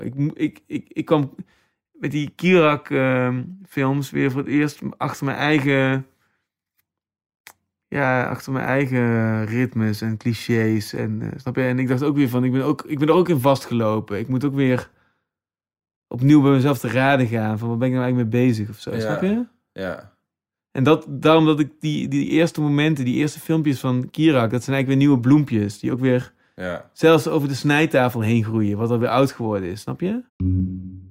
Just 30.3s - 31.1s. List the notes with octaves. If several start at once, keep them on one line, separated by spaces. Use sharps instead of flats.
F#2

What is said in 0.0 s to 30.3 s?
Ik, ik, ik, ik kwam met die Kirak ehm, films weer voor het eerst achter mijn eigen... Ja, achter mijn eigen ritmes en clichés. En, eh, snap je? En ik dacht ook weer van, ik ben, ook, ik ben er ook in vastgelopen. Ik moet ook weer opnieuw bij mezelf te raden gaan. Van, waar ben ik nou eigenlijk mee bezig of zo, Ja. snap je? Ja. En dat, daarom dat ik die, die eerste momenten, die eerste filmpjes van Kirak... dat zijn eigenlijk weer nieuwe bloempjes. Die ook weer Ja. zelfs over de snijtafel heen groeien. Wat alweer oud geworden is, snap je?